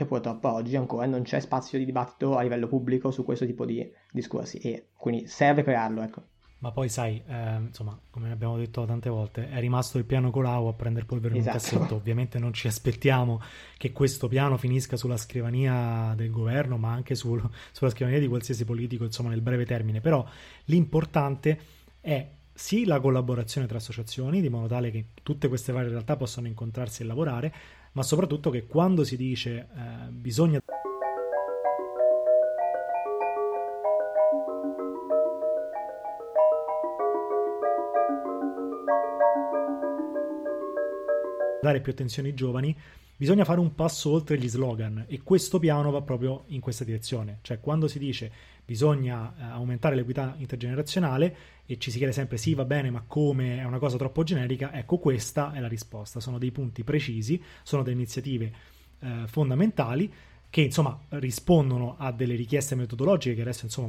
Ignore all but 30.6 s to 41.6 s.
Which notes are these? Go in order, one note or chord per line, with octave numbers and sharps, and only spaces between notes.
C5 E5 G#5
G4
C5 E5 G#5
B4
D5 F#5 B5
B4
D5 F#5 B5
F#4
B4 D#5
F#4
B4 D#5
C5
F5 A5
C5
F5 A5
G#4
C5 F5 A5
G#4
C5 F5 A5
C5
D#5 G5 B5
C5
D#5 G5 B5
C#4
F#4 A#4
C#4
F#4 A#4
F4
A#4 D#5
F4
A#4 D#5
C5
E5 G#5
C5
E5 G#5
A#4
D#5 G5 B5
A#4
D#5 G5 B5
F4
G#4 C5 F5
F4
G#4 C5 F5
F4
A4 D5 F5
F4
A4 D5 F5
C#4
F#4 A#4
C#4
F#4 A#4
A4
D5 F5 A#5 C#6
A4
D5 F5 A#5 C#6
C#4
F4 A4 D5
C#4
F4 A4 D5
D#4
F#4 A4 D5
D#4
F#4 A4 D5
G4
A#4 D5
G4
A#4 D5
F#4
B4 D5 F#5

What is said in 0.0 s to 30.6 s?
che purtroppo oggi ancora non c'è spazio di dibattito a livello pubblico su questo tipo di discorsi e quindi serve crearlo, ecco. Ma poi sai, eh, insomma, come abbiamo detto tante volte, è rimasto il piano Colau a prendere polvere esatto. in un esatto. cassetto. Ovviamente non ci aspettiamo che questo piano finisca sulla scrivania del governo, ma anche sul, sulla scrivania di qualsiasi politico, insomma, nel breve termine. Però l'importante è sì la collaborazione tra associazioni, di modo tale che tutte queste varie realtà possano incontrarsi e lavorare, ma soprattutto che quando si dice eh, bisogna